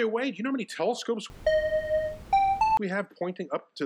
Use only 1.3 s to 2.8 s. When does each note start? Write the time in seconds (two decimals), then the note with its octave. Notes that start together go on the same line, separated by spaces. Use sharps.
1.46 D#5
2.33 G5
2.61 A5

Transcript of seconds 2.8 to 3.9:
we have pointing up to